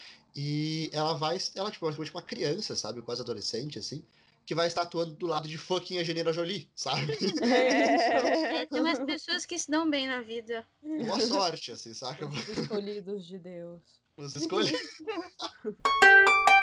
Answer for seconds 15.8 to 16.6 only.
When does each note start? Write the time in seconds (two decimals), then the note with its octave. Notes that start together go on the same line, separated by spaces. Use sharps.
15.85 C#6
16.02 G4
16.27 D6
16.47 G5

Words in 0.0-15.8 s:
E ela vai, ela, tipo, praticamente uma criança, sabe? Quase adolescente, assim, que vai estar atuando do lado de fucking Angelina Jolie, sabe? É, tem umas pessoas que se dão bem na vida. Boa sorte, assim, saca? Os escolhidos de Deus. Os escolhidos.